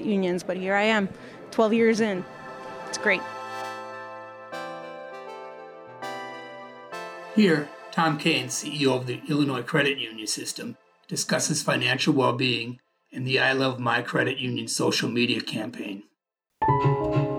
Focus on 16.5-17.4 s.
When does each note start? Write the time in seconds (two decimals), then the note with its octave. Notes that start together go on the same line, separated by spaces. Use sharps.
16.62 A5
16.68 C#3 B5
16.84 C#3
17.00 D#4
17.15 C#3